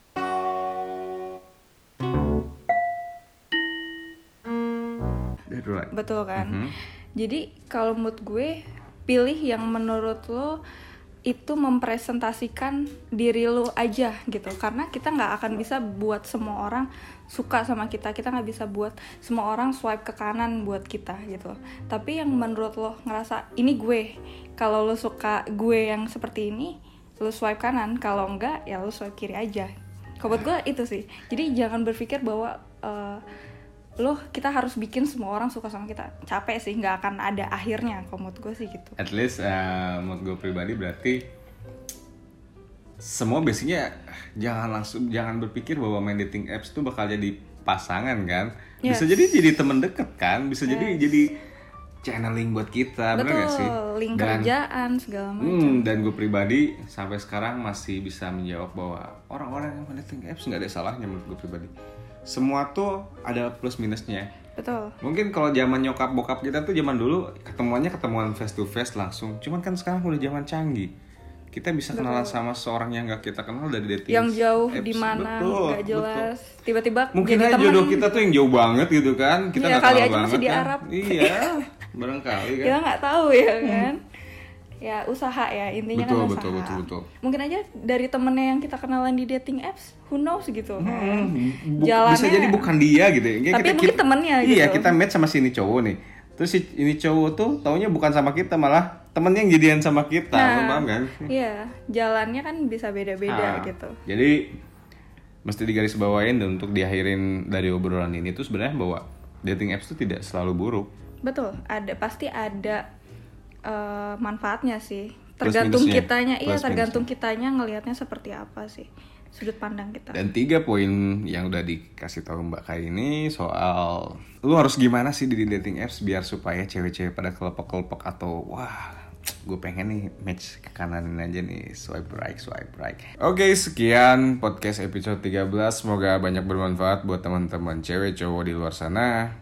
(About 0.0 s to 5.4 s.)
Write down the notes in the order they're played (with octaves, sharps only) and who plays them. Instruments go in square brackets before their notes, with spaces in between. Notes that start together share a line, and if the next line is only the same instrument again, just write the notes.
[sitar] F#2 F#4
[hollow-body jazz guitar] C3 F#4
[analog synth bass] D2
[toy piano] F5
[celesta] E4 A#6 F#7
[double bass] A#3
B1